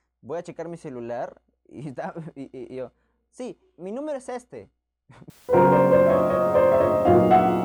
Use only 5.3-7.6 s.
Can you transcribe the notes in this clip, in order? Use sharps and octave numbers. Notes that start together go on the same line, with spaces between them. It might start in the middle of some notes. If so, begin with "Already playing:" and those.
B4
C#3 F#3 B3 A#4 C5
C5 D5
C5 D5
E5
C#5 D#5
C#5 D#5
C5 D5
E5
C#5 D#5
A#2 F#3 B3 D#4 D#5 F5
E5 F#5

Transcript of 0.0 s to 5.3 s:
voy a checar mi celular. Y, está, y, y, y yo, sí, mi número es este.